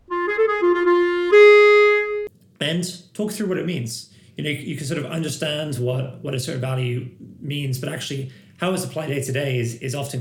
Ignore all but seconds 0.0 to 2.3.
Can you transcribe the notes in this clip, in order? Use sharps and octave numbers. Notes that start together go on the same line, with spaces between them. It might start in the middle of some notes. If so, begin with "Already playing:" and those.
F4
G#4
A4
G#4
F4
F4
F4
G#4